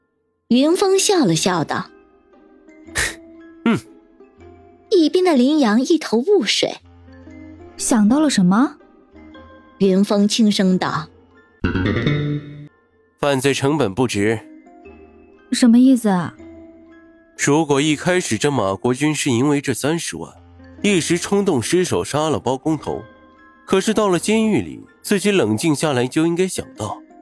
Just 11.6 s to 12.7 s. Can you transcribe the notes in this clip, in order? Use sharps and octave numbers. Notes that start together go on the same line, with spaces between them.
F2
F#2
G2
A#2
D3